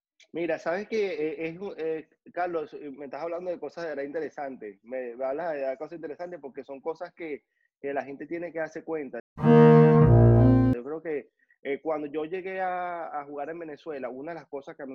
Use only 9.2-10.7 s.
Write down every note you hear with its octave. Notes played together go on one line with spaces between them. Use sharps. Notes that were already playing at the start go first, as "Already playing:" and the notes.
D#3 A#3
A#1
C4